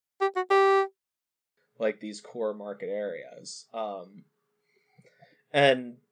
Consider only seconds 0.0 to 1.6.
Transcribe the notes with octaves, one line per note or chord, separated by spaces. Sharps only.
G4
F#4
G4